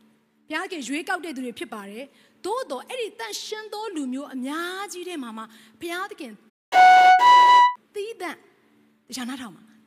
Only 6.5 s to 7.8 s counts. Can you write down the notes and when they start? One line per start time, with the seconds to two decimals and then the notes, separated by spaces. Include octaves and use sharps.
6.75 F#5
7.21 B5